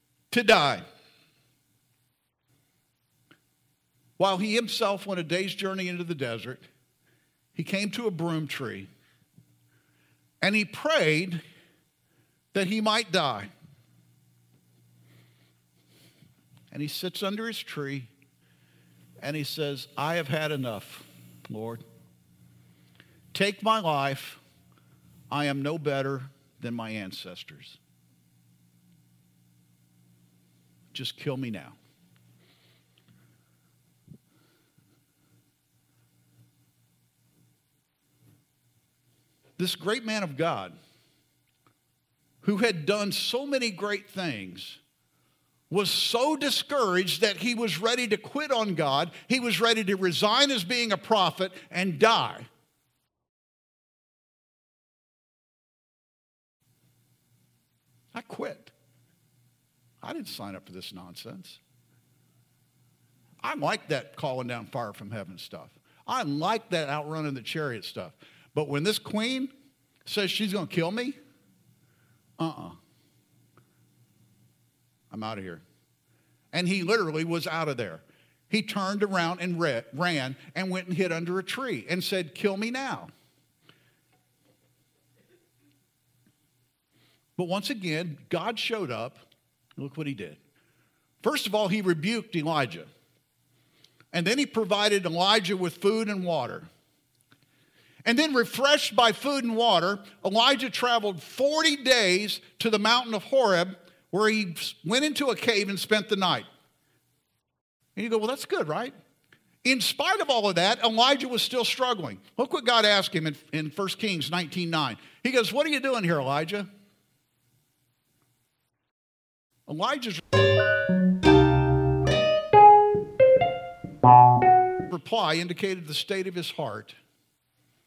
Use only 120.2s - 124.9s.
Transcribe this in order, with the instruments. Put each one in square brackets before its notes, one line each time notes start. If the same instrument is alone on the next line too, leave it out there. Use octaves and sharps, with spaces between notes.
[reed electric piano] G#2 G4 C6 [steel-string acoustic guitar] C#5 D5
[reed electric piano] D#5 F#6
F#3
[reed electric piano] C#2 C3 F5 [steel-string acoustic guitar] D#4 G4 A5
[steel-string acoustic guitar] D5 D#5
[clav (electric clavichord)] G#4
C5
F5
B2
F#4